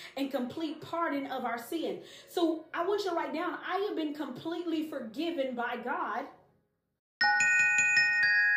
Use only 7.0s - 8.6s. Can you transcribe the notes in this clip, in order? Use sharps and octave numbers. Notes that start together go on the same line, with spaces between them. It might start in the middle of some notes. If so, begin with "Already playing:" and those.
G#5 F#6 A#6
D#7
D#7
D#7
A#6
G#6